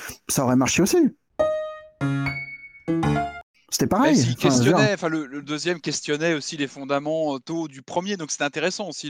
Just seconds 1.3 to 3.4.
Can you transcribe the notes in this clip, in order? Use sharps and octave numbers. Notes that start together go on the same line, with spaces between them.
D#5
C#3
C#7
E3
D2
F5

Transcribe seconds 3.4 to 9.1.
C'était pareil. questionnait, enfin le, le deuxième questionnait aussi les fondamentaux du premier, donc c'était intéressant aussi